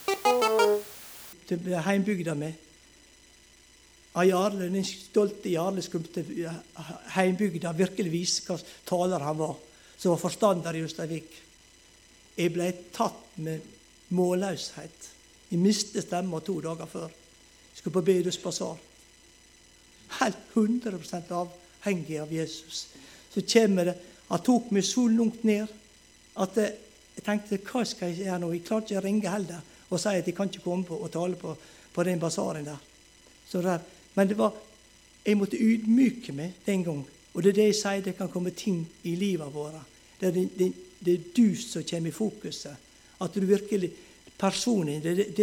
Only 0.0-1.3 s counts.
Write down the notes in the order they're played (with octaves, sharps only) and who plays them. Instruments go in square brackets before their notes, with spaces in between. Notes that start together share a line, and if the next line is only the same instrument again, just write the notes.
[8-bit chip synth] G4
[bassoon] B3 [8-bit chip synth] G#4
[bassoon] A3 [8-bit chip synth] A4
[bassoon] G#3 [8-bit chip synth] A#4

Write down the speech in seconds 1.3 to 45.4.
til heimbygda mi, Jarle, den stolte Jarle skulle til heimbygda virkelig vise hva taler han var, som var forstander i Ustadvik. Jeg ble tatt med målløshet. Jeg mistet stemma to dager før. Jeg skulle på Bedus basar. Helt 100% avhengig av Jesus. Så kommer det Han tok meg så langt ned at jeg tenkte hva skal jeg gjøre nå? Jeg klarte ikke å ringe heller og si at jeg kan ikke komme på og tale på, på den basaren der. Der men det var, jeg måtte ydmyke meg den gang. Og det er det jeg sier, det kan komme ting i livet vårt. Det er, det, det, det er du som kommer i fokuset. At du virkelig Personlig.